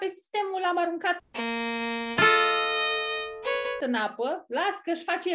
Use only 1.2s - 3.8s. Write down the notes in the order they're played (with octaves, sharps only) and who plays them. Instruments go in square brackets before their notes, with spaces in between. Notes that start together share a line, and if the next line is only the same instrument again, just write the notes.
[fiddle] A#3
[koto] F4 A4 [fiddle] D#5
[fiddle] B4 C#5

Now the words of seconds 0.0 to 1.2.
pe sistemul am aruncat